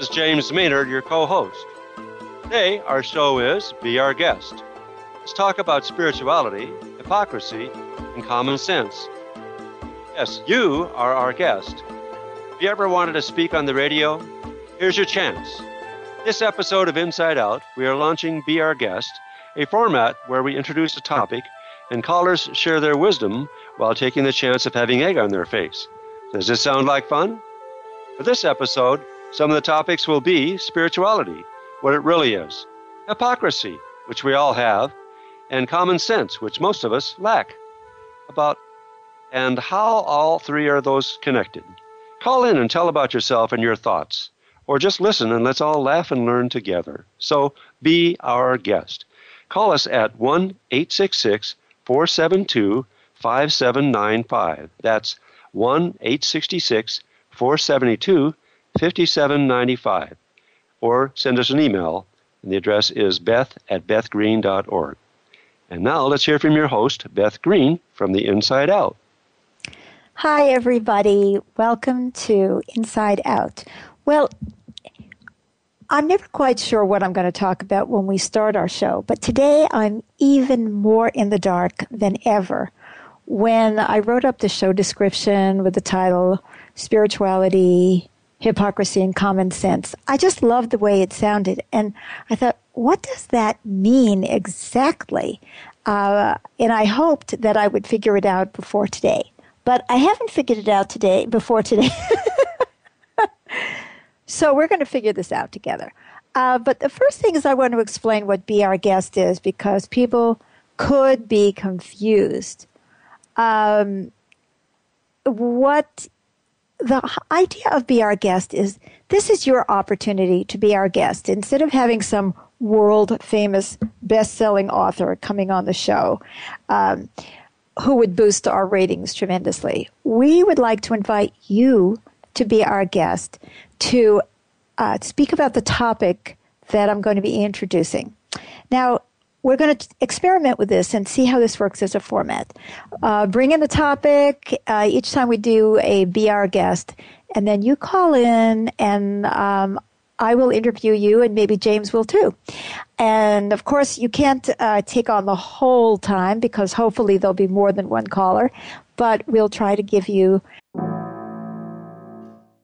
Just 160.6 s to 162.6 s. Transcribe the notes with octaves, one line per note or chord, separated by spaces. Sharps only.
A1 F#3